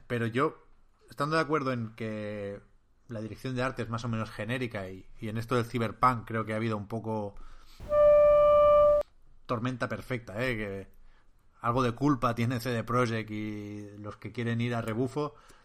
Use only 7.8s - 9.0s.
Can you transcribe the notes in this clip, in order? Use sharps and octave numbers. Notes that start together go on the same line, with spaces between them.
D5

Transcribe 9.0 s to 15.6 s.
tormenta perfecta, ¿eh? que algo de culpa tiene CD Projekt y los que quieren ir a rebufo.